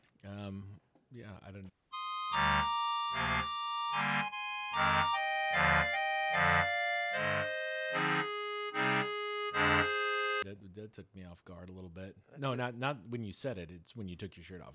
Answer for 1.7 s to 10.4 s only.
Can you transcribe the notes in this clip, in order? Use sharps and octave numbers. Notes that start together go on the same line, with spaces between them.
C6 D#6
D2 D3 G3 A#5 D6
D2 C3 F3 A#3
D3 G3 A#3 G#5 C6
G#5 C6
F2 D#3 G#3 C4 A#5 D6
D#5 G5
D#2 D3 F3 D5 F5
D#5 G5
F2 D3 F3 D5 F5
G2 D3 G#3 C5 D#5
D3 F3 C4 D#4 G#4
C3 G3 C4 D#4 G#4
F2 D3 G#3 D4 G#4 C5